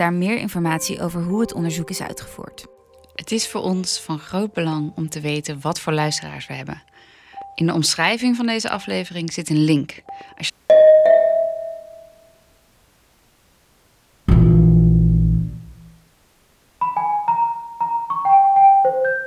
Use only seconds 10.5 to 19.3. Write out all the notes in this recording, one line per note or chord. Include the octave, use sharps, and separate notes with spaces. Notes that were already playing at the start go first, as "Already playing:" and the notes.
D#5
E5
A#1 E3
B5
G#5
A#5
A#5
C#6
G5
G5
C5
G6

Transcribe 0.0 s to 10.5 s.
daar meer informatie over hoe het onderzoek is uitgevoerd. Het is voor ons van groot belang om te weten wat voor luisteraars we hebben. In de omschrijving van deze aflevering zit een link. Als